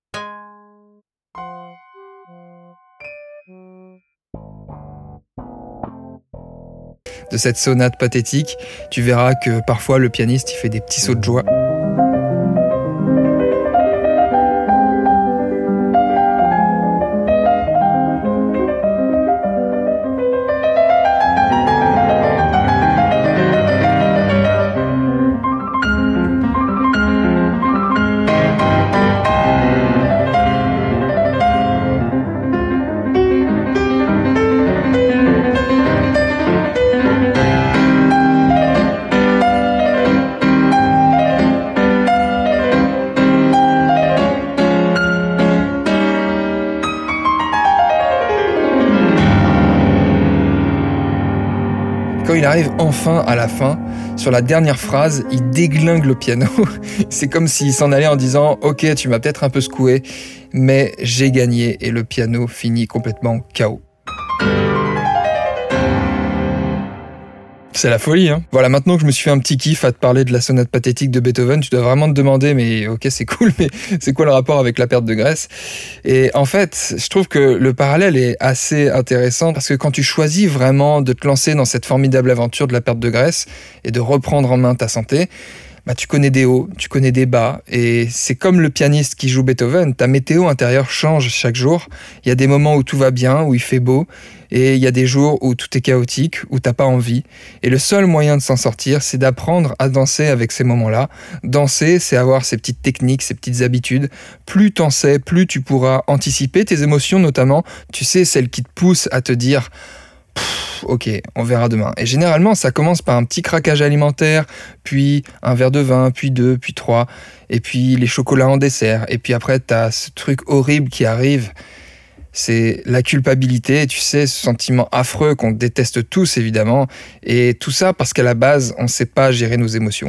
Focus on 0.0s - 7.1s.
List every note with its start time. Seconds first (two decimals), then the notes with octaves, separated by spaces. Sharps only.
0.14 G#3 G#5
1.35 F3 F#5 C6
1.94 G4
2.26 F3
3.00 D5 D7 D#7
3.47 F#3
4.33 G#1
4.68 G1 D2 B2 D3
5.37 E1 A1 B3
5.86 F2 C3 A3 C4
6.33 E1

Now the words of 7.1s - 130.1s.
de cette sonate pathétique, tu verras que parfois le pianiste, il fait des petits sauts de joie. Quand il arrive enfin à la fin, sur la dernière phrase, il déglingue le piano. C'est comme s'il s'en allait en disant Ok, tu m'as peut-être un peu secoué, mais j'ai gagné et le piano finit complètement KO. C'est la folie, hein. Voilà, maintenant que je me suis fait un petit kiff à te parler de la sonate pathétique de Beethoven, tu dois vraiment te demander, mais ok, c'est cool, mais c'est quoi le rapport avec la perte de graisse Et en fait, je trouve que le parallèle est assez intéressant parce que quand tu choisis vraiment de te lancer dans cette formidable aventure de la perte de graisse et de reprendre en main ta santé, bah, tu connais des hauts, tu connais des bas, et c'est comme le pianiste qui joue Beethoven, ta météo intérieure change chaque jour. Il y a des moments où tout va bien, où il fait beau, et il y a des jours où tout est chaotique, où t'as pas envie. Et le seul moyen de s'en sortir, c'est d'apprendre à danser avec ces moments-là. Danser, c'est avoir ces petites techniques, ces petites habitudes. Plus t'en sais, plus tu pourras anticiper tes émotions, notamment, tu sais, celles qui te poussent à te dire ok, on verra demain. Et généralement, ça commence par un petit craquage alimentaire, puis un verre de vin, puis deux, puis trois, et puis les chocolats en dessert. Et puis après, t'as ce truc horrible qui arrive c'est la culpabilité, tu sais, ce sentiment affreux qu'on déteste tous évidemment, et tout ça parce qu'à la base, on ne sait pas gérer nos émotions.